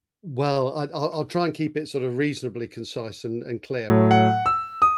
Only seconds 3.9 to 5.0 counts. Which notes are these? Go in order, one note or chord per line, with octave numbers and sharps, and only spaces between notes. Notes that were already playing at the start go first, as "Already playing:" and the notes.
Already playing: A2 F#3 A3
F#5
E6
D#6